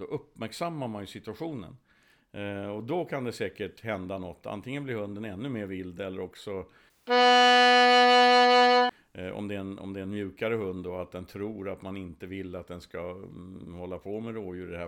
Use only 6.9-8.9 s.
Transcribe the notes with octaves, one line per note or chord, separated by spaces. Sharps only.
B3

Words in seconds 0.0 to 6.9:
Då uppmärksammar man ju situationen. Eh, och då kan det säkert hända något. Antingen blir hunden ännu mer vild eller också